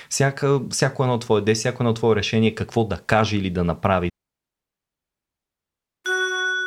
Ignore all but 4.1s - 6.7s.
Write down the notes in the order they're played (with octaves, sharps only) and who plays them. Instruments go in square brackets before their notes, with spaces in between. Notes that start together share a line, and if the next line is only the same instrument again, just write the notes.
[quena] F#4 [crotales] F#6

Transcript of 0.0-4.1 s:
Всяка, всяко едно твое действие, всяко едно твое решение какво да каже или да направи